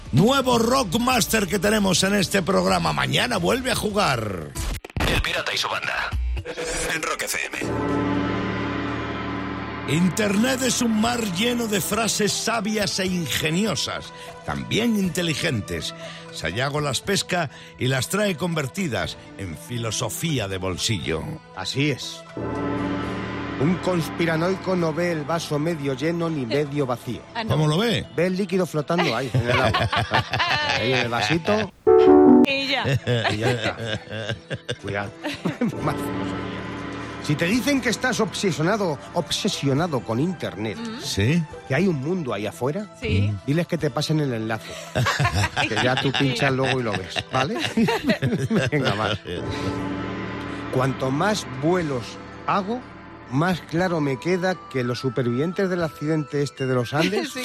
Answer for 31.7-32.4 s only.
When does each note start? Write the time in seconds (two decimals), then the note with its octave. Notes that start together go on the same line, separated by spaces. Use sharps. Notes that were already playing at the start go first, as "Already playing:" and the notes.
31.87 F#4 A4
32.07 D4 F#4
32.26 B3 D4